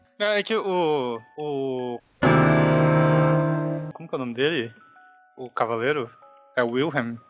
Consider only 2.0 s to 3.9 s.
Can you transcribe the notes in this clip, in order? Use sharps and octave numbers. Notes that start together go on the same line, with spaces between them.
D2 C3 D#3 A#3 D4 E4 C5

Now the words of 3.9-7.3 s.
Como que é o nome dele? O cavaleiro? É o Wilhelm.